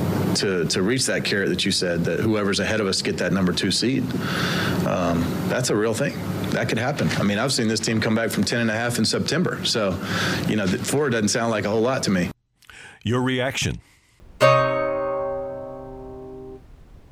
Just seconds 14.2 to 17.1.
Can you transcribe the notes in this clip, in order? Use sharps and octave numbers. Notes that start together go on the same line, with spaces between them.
C3 D#4 C#5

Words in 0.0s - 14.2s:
to, to reach that carrot that you said that whoever's ahead of us get that number two seed. Um, that's a real thing. That could happen. I mean, I've seen this team come back from 10 and a half in September. So, you know, four doesn't sound like a whole lot to me. Your reaction?